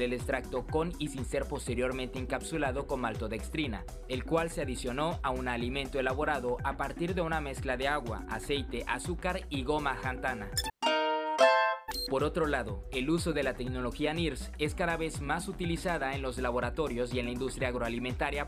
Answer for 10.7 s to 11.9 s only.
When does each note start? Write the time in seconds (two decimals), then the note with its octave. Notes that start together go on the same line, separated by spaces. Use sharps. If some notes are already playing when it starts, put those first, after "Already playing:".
10.82 D#4 A#4
11.39 C5 E5 A5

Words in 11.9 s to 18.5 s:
Por otro lado, el uso de la tecnología NIRS es cada vez más utilizada en los laboratorios y en la industria agroalimentaria